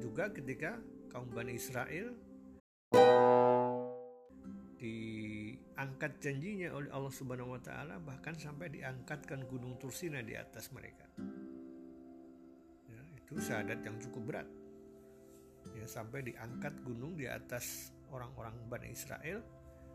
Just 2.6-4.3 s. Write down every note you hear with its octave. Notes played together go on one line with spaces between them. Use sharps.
B2 B4 D#5 G5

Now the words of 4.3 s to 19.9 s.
diangkat janjinya oleh Allah Subhanahu wa taala bahkan sampai diangkatkan gunung Tursina di atas mereka. Itu syahadat yang cukup berat. Ya, sampai diangkat gunung di atas orang-orang Bani Israel.